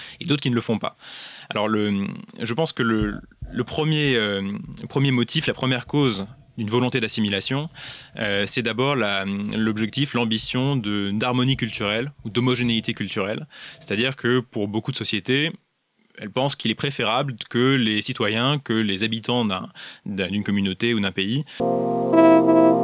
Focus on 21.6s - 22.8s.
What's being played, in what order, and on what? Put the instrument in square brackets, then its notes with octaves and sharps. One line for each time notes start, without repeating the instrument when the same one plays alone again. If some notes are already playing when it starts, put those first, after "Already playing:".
Already playing: [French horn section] C3 F3 A#3
E4
E4